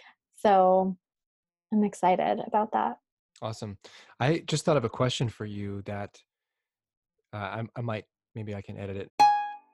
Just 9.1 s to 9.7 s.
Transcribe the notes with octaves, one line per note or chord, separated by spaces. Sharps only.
G#5